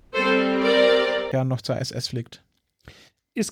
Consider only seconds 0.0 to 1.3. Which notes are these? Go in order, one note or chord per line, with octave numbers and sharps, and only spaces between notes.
G3 C4 A4 C5
A#4 D5